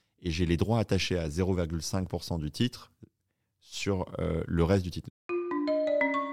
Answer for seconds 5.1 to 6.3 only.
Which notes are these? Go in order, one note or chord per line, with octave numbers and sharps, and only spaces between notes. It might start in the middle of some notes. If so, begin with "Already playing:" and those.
F4
D4
D#5
D5
C#4
C#6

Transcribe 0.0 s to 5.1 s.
et j'ai les droits attachés à 0,5% du titre sur euh, le reste du titre.